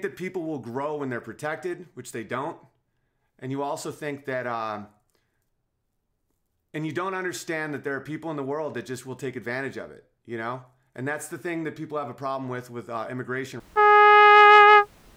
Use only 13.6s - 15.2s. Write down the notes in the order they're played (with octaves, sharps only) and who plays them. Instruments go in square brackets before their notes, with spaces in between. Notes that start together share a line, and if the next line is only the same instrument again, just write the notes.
[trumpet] G#4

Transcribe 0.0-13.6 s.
that people will grow when they're protected, which they don't, and you also think that. Uh, and you don't understand that there are people in the world that just will take advantage of it, you know? And that's the thing that people have a problem with with uh, immigration